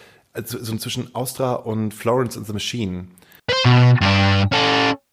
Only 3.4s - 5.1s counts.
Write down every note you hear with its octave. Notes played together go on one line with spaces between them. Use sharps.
B4 C5
B2
G2 D4
C#4 A4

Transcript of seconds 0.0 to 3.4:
also so zwischen Austra und Florence and the Machine.